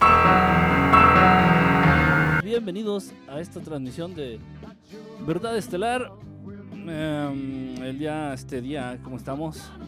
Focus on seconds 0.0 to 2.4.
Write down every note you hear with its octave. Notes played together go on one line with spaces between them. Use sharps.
E1 C#6 E6
F#3
E2
C#3
E1 C#6 E6
F#3
E2
C#3
D#2
D#2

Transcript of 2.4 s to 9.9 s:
Bienvenidos a esta transmisión de Verdad Estelar. Em, el día, este día, ¿cómo estamos?